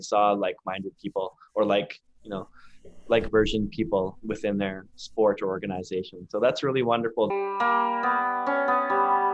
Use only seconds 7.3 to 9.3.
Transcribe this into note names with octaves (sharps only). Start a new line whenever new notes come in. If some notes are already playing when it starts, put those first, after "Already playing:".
Already playing: G3
A#3
B3
C#4
B3
G3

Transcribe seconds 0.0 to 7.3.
saw like-minded people or like you know like version people within their sport or organization. So that's really wonderful